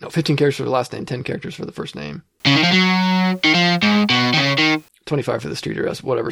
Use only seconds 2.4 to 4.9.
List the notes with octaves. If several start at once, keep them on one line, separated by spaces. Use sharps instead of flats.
C#3
D#3
F3
F#3
D#3
F3
G#2
B2
D#3
C#3
D#3